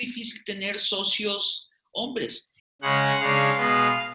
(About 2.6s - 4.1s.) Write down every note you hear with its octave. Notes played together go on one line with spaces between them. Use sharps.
C#3 G#3 C#4 F#5
C#3 G#3 D4 F5
B2 G#3 B3